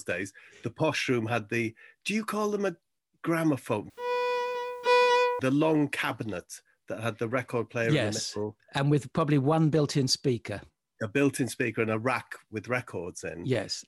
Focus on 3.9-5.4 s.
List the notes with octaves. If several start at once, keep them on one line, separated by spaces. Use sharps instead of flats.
B4
B4